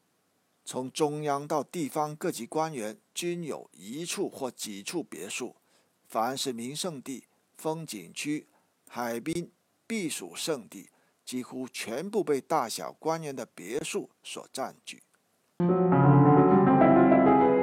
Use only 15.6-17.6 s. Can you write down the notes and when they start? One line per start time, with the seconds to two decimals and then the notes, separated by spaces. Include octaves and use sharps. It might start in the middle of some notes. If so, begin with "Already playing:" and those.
Already playing: F3
15.69 F#3
15.92 C#3
16.03 D3
16.14 C#3
16.25 D3
16.36 F#3
16.51 G3
16.67 C4
16.81 E4
16.96 F4
17.11 E4
17.26 G#4
17.41 B4